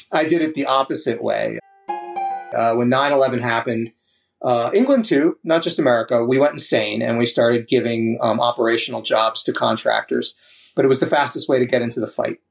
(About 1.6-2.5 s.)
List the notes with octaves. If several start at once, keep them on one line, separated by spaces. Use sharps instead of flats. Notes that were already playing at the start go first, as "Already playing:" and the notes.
Already playing: G4
F4 G#5
G5
B4